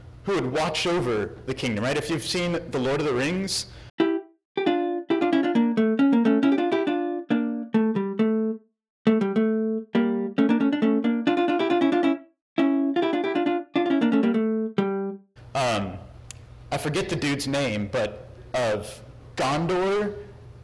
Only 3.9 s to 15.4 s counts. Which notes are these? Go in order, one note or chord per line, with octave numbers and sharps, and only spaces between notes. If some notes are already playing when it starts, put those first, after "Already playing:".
E4 G4
G4
D4 F4
E4 G4
D4 F4
C#4 E4
D4 F4
A#3 D4
A3
C#4
A#3
A3 C#4
C#4 E4
G4
D4 F4
E4 G4
D4 F4
A#3 D4
A3
G3
A3
A3
G3
A3
G3 A#3
A3 C#4
A#3 D4
A3 C#4
D4
A3 C#4
A#3 D4
D4 F4
D4 F4
D4 F4
E4 G4
D4 F4
C#4 E4
D4 F4
C#4 E4
C#4 E4
F4
E4 G4
D4 F4
E4 G4
D4 F4
D4 F4
D4 F4
F4
C#4 E4
A#3 D4
A3 C#4
G3 A#3
A3
G3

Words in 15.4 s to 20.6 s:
um, I forget the dude's name, but of Gondor,